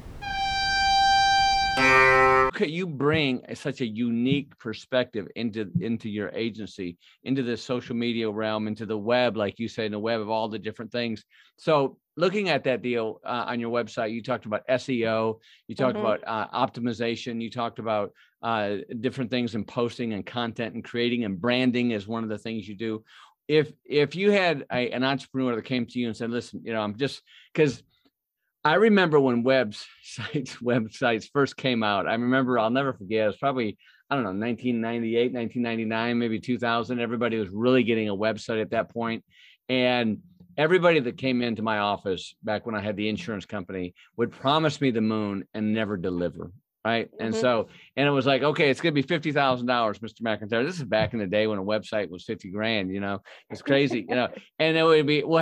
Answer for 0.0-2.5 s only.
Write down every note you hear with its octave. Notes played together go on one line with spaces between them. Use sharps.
G5
C3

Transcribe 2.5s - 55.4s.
could you bring such a unique perspective into into your agency into the social media realm into the web like you say in the web of all the different things so looking at that deal uh, on your website you talked about seo you talked mm-hmm. about uh, optimization you talked about uh, different things in posting and content and creating and branding is one of the things you do if if you had a, an entrepreneur that came to you and said listen you know i'm just because I remember when websites websites first came out. I remember I'll never forget. It was probably I don't know 1998, 1999, maybe 2000. Everybody was really getting a website at that point, and everybody that came into my office back when I had the insurance company would promise me the moon and never deliver. Right. And Mhm. so, and it was like, okay, it's going to be $50,000, Mr. McIntyre. This is back in the day when a website was 50 grand, you know, it's crazy, you know, and it would be, we'll